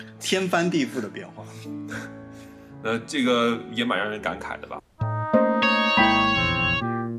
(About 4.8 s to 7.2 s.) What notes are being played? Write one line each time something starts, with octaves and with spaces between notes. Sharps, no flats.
A2 D#4
A3 A#3 C#4 C5 D#5
C#5
G#1 G#3 A#3 E4 G5 B5
F1 A#1 E2 C4
A#2 G4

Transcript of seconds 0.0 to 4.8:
天翻地覆的变化，呃，这个也蛮让人感慨的吧。